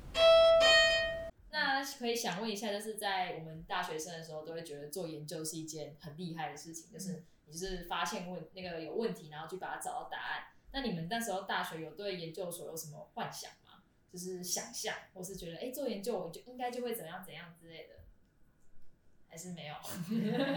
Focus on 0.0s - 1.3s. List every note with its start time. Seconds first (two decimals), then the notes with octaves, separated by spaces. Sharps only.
0.15 E5
0.60 D#5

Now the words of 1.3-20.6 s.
那可以想问一下，就是在我们大学生的时候，都会觉得做研究是一件很厉害的事情，就是。你是发现问那个有问题，然后去把它找到答案。那你们那时候大学有对研究所有什么幻想吗？就是想象，或是觉得哎、欸，做研究我就应该就会怎样怎样之类的，还是没有？